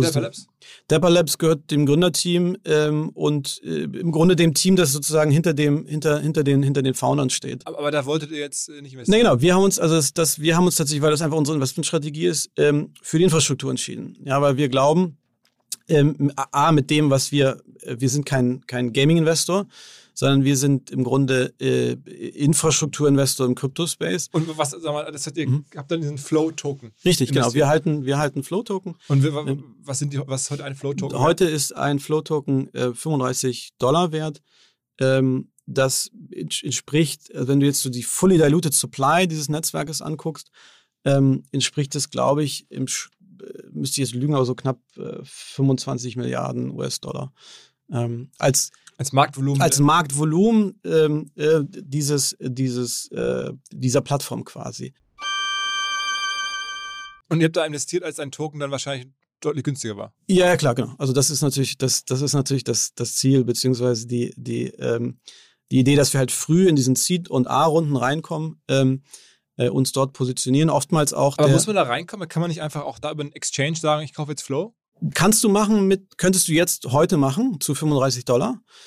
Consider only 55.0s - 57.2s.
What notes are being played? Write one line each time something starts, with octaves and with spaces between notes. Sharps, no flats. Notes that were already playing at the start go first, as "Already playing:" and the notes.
D6 G6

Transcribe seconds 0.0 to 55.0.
Dapper Labs? Dapper Labs gehört dem Gründerteam ähm, und äh, im Grunde dem Team, das sozusagen hinter dem hinter hinter den hinter den Foundern steht. Aber, aber da wolltet ihr jetzt äh, nicht investieren. Nee, genau. Wir haben uns, also das, das, wir haben uns tatsächlich, weil das einfach unsere Investmentstrategie ist, ähm, für die Infrastruktur entschieden. Ja, weil wir glauben, ähm, A, mit dem, was wir, äh, wir sind kein, kein Gaming-Investor, sondern wir sind im Grunde äh, Infrastrukturinvestor im Crypto-Space. Und was, sag mal, das hat ihr, Mhm. habt dann diesen Flow-Token. Richtig, genau. Wir halten, wir halten Flow-Token. Und wir, wa- was sind die, was ist heute ein Flow-Token? Heute ist ein Flow-Token äh, 35 Dollar wert. Ähm, das ents- entspricht, äh, wenn du jetzt so die fully diluted supply dieses Netzwerkes anguckst, ähm, entspricht es, glaube ich, im, äh, müsste ich jetzt lügen, aber so knapp äh, 25 Milliarden US-Dollar. Ähm, als, als Marktvolumen. als Marktvolumen ähm, äh, dieses, dieses, äh, dieser Plattform quasi.